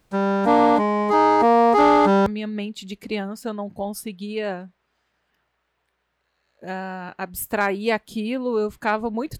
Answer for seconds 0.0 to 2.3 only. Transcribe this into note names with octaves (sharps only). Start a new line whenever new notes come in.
G3
A#3 D4
G#3
D#4 G#4
A#3
D4 G#4
G3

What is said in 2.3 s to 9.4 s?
a minha mente de criança, eu não conseguia uh, abstrair aquilo. Eu ficava muito